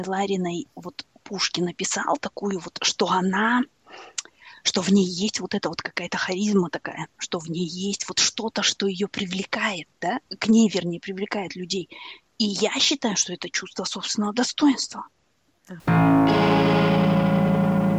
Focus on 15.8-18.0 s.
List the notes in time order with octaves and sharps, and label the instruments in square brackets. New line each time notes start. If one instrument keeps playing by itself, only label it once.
[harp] A1
[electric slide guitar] G3 G#3 G#4